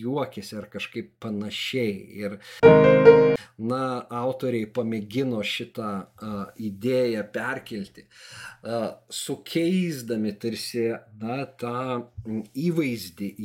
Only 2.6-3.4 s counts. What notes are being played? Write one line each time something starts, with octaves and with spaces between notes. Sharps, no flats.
C3 D#3 G#3 A#4
C5
A#4